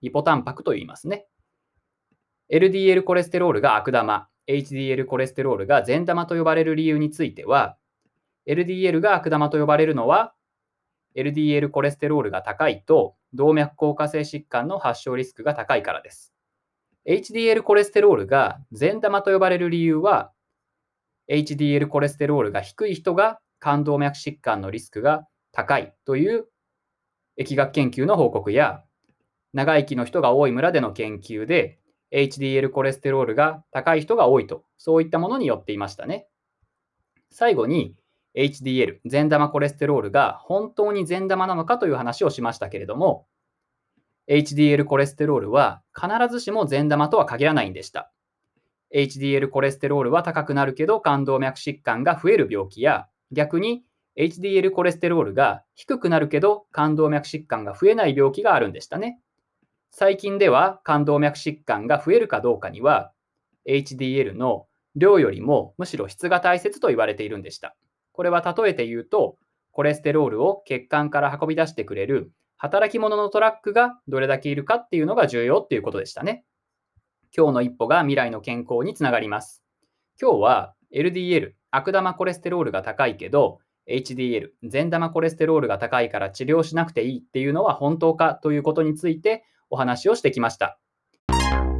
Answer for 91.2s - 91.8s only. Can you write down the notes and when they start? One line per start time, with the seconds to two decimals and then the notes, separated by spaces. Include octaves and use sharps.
91.29 C2 A#5
91.40 G#5 C6
91.52 C2